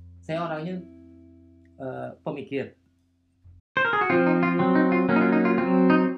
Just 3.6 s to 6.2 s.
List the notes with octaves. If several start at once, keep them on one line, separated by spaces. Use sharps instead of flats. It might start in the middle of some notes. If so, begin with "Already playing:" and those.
C5
A#4
G#4
F#4
F3 C4 F4
D#4
F4
F#3 C4
D#4
F4
F#3 A#3 C#4
D#4
F4
D#4
F4
F#3 C4 F4
D#4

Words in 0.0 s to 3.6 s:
saya orangnya eh, pemikir.